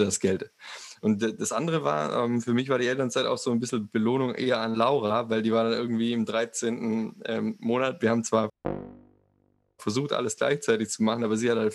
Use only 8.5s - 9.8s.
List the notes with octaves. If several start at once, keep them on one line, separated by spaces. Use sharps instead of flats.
G1